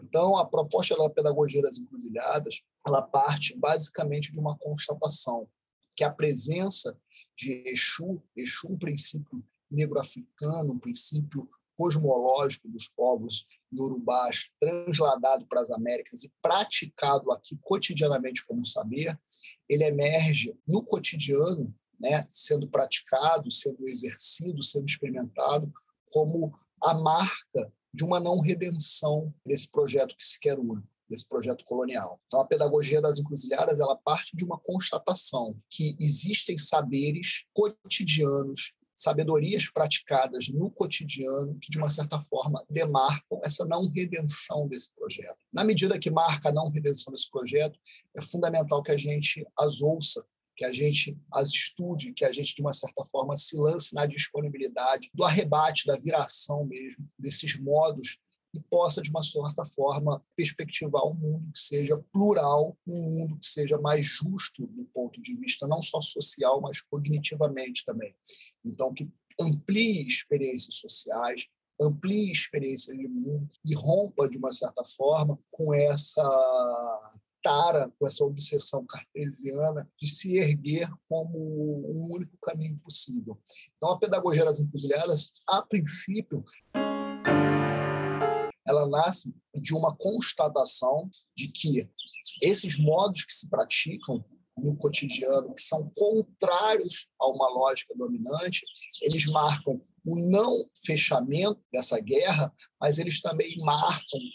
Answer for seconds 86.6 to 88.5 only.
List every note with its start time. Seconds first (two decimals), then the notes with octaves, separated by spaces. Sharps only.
86.74 G#3 C#4
87.25 A1 G2 D3 F4 A6
88.21 G#4 A4 F5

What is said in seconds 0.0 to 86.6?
Então, a proposta da pedagogia das encruzilhadas, ela parte basicamente de uma constatação que a presença de Exu, Exu um princípio negro-africano, um princípio cosmológico dos povos iorubás, transladado para as Américas e praticado aqui cotidianamente como saber, ele emerge no cotidiano, né, sendo praticado, sendo exercido, sendo experimentado como a marca de uma não redenção desse projeto que se quer único desse projeto colonial. Então, a pedagogia das encruzilhadas ela parte de uma constatação que existem saberes cotidianos sabedorias praticadas no cotidiano que, de uma certa forma, demarcam essa não redenção desse projeto. Na medida que marca a não redenção desse projeto, é fundamental que a gente as ouça, que a gente as estude, que a gente, de uma certa forma, se lance na disponibilidade do arrebate, da viração mesmo, desses modos e possa, de uma certa forma, perspectivar um mundo que seja plural, um mundo que seja mais justo do ponto de vista não só social, mas cognitivamente também. Então, que amplie experiências sociais, amplie experiências de mundo e rompa, de uma certa forma, com essa tara, com essa obsessão cartesiana de se erguer como um único caminho possível. Então, a pedagogia das encruzilhadas, a princípio,